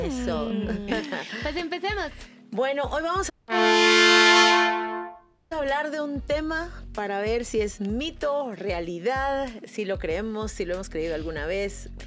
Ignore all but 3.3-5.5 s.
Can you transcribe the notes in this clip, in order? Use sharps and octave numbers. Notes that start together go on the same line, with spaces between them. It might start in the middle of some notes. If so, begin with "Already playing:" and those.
A3 F4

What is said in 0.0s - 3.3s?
eso. pues empecemos. Bueno, hoy vamos